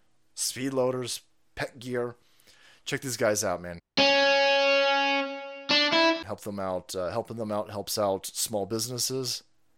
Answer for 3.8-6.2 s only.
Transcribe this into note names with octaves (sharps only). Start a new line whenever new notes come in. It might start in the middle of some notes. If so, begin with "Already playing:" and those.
C#4
D4
E4